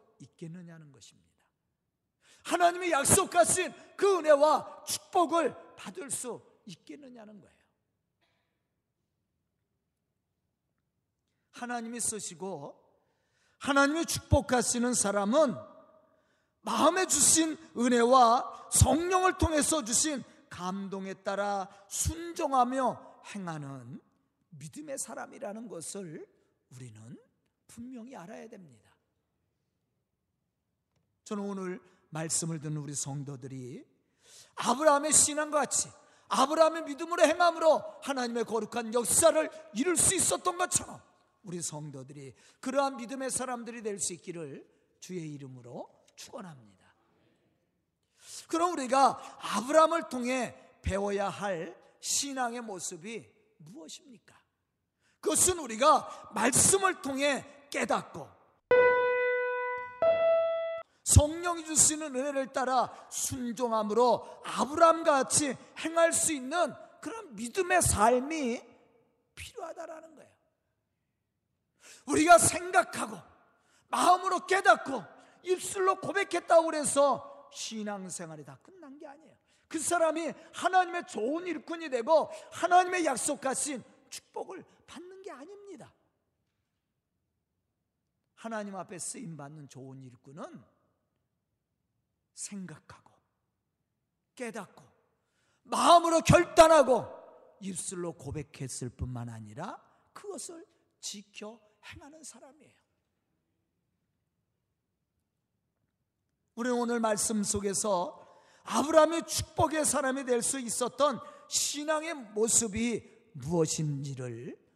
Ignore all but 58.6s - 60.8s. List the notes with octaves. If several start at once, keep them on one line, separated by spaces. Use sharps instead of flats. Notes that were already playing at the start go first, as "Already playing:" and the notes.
B4
E5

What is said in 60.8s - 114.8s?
성령이 주시는 은혜를 따라 순종함으로 아브라함 같이 행할 수 있는 그런 믿음의 삶이 필요하다라는 거예요. 우리가 생각하고 마음으로 깨닫고 입술로 고백했다고 그래서 신앙생활이 다 끝난 게 아니에요. 그 사람이 하나님의 좋은 일꾼이 되고 하나님의 약속하신 축복을 받는 게 아닙니다. 하나님 앞에 쓰임 받는 좋은 일꾼은 생각하고 깨닫고 마음으로 결단하고 입술로 고백했을 뿐만 아니라 그것을 지켜 행하는 사람이에요. 우리는 오늘 말씀 속에서 아브라함의 축복의 사람이 될수 있었던 신앙의 모습이 무엇인지를